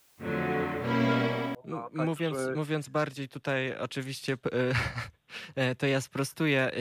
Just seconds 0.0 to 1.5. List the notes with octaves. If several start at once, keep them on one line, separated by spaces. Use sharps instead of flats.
F2 D3 F#3 A3
B2 G3 A#3 C#4 E4